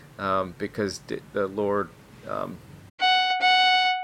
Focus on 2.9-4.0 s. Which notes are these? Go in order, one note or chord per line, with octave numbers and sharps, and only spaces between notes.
F#5
F#5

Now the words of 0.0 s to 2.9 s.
um, because the Lord um,